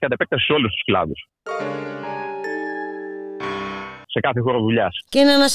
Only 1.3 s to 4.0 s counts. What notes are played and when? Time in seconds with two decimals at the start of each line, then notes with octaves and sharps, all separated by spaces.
1.46 G3 A4 A#4 D#5 F5 C#6 F6
1.60 C#3 G#3 D4 C#5
2.03 G4 D5 G#5 A#5
2.44 D#4 A4 A6
3.40 C2 G2 C#6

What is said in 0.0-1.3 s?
κατ' επέκταση σε όλους τους κλάδους,